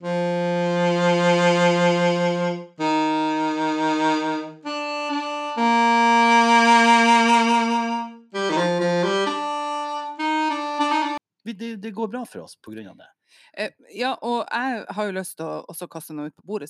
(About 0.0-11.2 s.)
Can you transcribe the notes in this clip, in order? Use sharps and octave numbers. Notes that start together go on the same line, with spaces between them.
F3
D#3
D4
D4
A#3
G3
D#3
F3
F3
G3
D4
D#4
D4
D4
D#4
D4